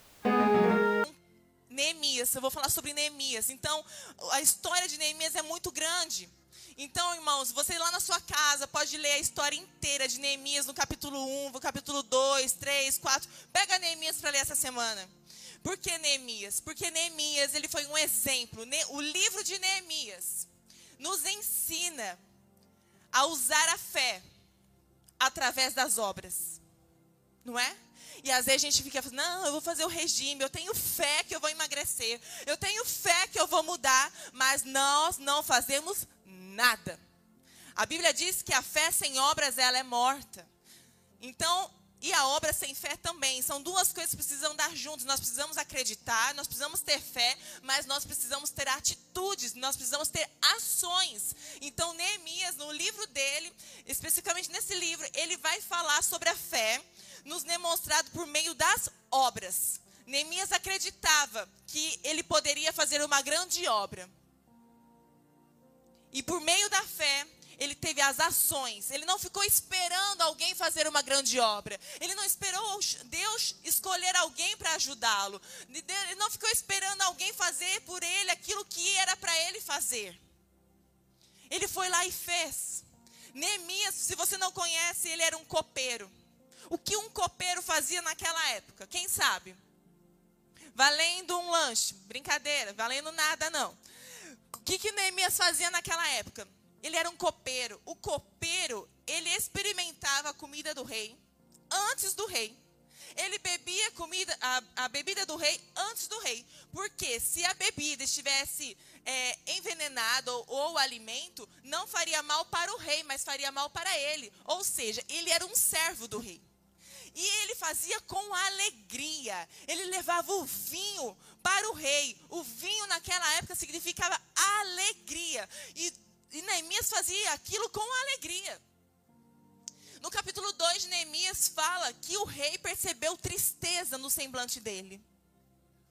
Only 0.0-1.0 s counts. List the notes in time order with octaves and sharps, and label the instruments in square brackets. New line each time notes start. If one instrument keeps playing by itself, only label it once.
[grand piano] G#3 B3 [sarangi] G#4
[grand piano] G#3
F#3
A#3
[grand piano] G#3 [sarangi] A#4